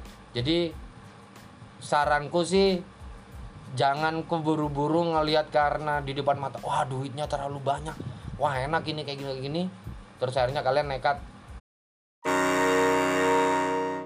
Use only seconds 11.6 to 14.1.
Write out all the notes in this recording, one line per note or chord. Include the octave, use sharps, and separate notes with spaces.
F#2 D#3 A#5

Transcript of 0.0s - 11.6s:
Jadi saranku sih jangan keburu-buru ngelihat karena di depan mata wah duitnya terlalu banyak wah enak ini kayak gini gini. Terus akhirnya kalian nekat